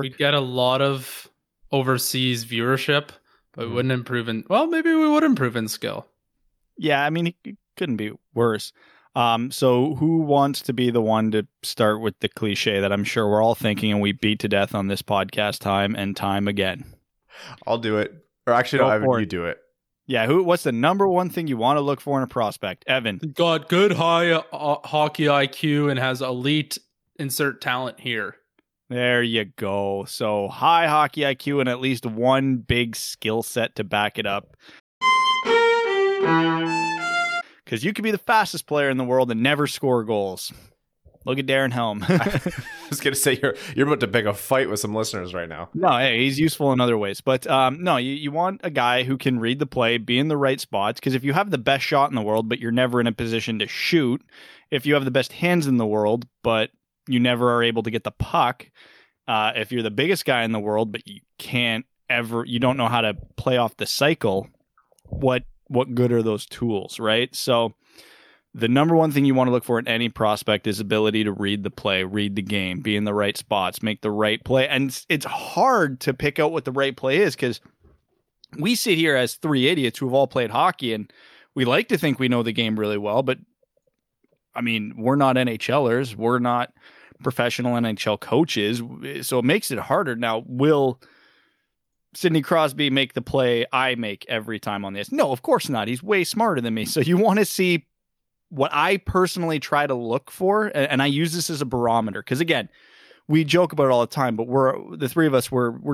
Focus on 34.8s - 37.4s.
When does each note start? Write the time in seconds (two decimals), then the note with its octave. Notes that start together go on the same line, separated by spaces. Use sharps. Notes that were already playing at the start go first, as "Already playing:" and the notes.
35.02 C6
35.45 A#4
35.87 G4
36.23 E3
36.67 A5
37.00 F5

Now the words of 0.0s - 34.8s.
We'd get a lot of overseas viewership, but mm-hmm. wouldn't improve in. Well, maybe we would improve in skill. Yeah, I mean, it couldn't be worse. Um, so who wants to be the one to start with the cliche that I'm sure we're all thinking and we beat to death on this podcast time and time again? I'll do it. Or actually, no, Evan, you do it. Yeah, who? What's the number one thing you want to look for in a prospect, Evan? Got good high uh, hockey IQ and has elite insert talent here. There you go. So high hockey IQ and at least one big skill set to back it up